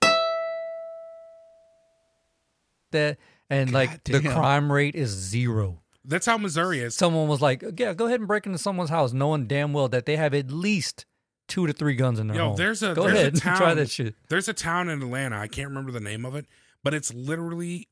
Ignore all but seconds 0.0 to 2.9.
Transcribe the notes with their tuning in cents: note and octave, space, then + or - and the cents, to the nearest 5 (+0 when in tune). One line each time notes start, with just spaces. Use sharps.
E5 +0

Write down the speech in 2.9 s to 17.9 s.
that, and like the crime rate is zero. That's how Missouri is. Someone was like, "Yeah, go ahead and break into someone's house, knowing damn well that they have at least two to three guns in their Yo, home." there's a go there's ahead a town, try that shit. There's a town in Atlanta. I can't remember the name of it, but it's literally